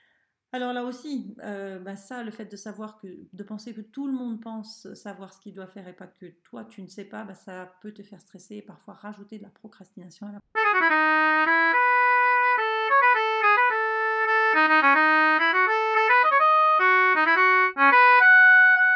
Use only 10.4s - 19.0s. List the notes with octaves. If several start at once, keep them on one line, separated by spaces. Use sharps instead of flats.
A4
G#4
F#4
E4
D#4
E4
B4
A4
C#5
B4
A4
G#4
B4
A4
A4
D#4
D#4
C#4
D#4
E4
F#4
A4
A4
B4
D#5
C#5
D#5
F#4
D#4
E4
F#4
C#4
B4
F#5
F#5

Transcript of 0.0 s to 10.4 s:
Alors là aussi, euh, bah ça, le fait de savoir que, de penser que tout le monde pense savoir ce qu'il doit faire et pas que toi tu ne sais pas, bah ça peut te faire stresser et parfois rajouter de la procrastination à la